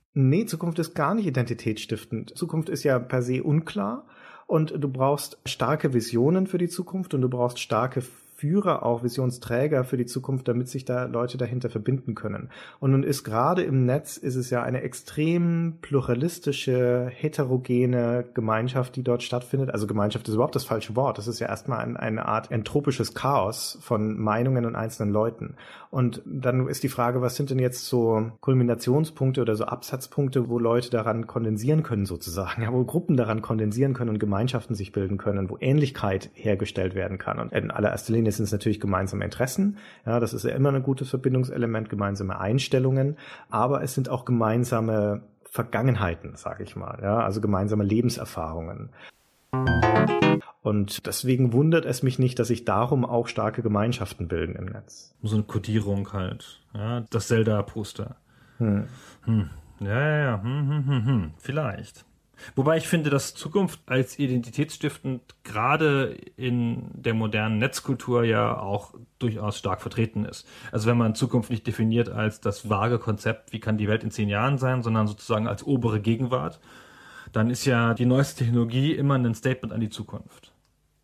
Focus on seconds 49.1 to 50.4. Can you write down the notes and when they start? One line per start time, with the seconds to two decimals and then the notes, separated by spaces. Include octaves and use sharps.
49.53 C3
49.66 E2 A#2 G6
49.82 A2 A3 F4 C5 F#5 A5
49.96 D3 F#3 A3
50.07 F4 G#4 G#5
50.22 C#3 E3 G#3 D#4 G4 B4